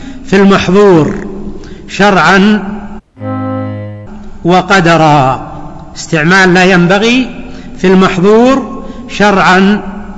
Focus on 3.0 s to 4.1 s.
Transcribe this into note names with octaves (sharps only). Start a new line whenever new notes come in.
G#2 C4